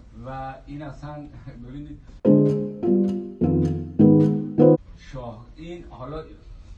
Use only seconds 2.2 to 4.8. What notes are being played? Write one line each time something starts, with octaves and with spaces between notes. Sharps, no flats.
D3 G#3 D4 G#4 C5
G3 B3 F4
F2 D#3 B3 F4
G#2 D#3 G#3 B3
D#3 B3 F4 C5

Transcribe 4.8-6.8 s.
شاه این حالا